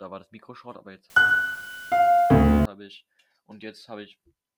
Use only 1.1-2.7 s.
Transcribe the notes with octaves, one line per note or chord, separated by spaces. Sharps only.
F#6
F5
D2